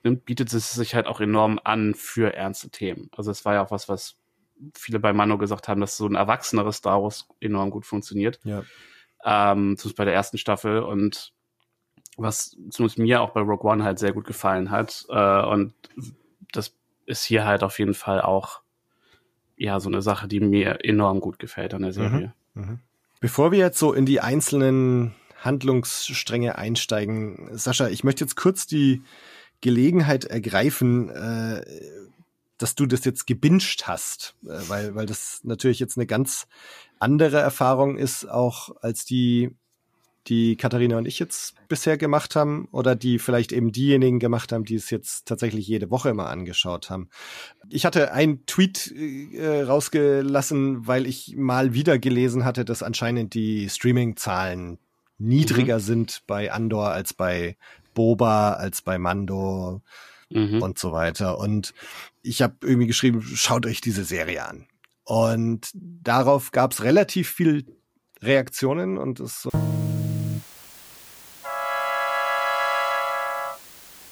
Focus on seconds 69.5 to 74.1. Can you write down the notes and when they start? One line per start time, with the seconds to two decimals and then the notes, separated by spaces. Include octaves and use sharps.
69.54 A2 D#3
71.45 C#5 D5 E5 F5 G#5 B5